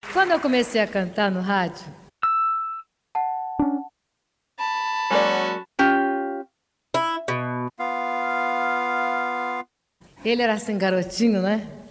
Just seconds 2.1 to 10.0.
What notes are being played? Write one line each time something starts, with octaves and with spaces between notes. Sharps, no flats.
E6
F#5 A5
C#4 D4
A5 B5
F#3 G#3 A#3 C#4 F#4 D5
C#4 F4 G4
E4
B2
B3 F4 F5